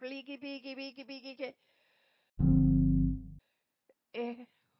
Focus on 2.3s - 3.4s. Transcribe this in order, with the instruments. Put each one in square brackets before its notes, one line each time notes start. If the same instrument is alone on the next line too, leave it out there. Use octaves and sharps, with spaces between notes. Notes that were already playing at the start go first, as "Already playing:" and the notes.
[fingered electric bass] G1 D3 F3 C4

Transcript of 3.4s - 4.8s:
es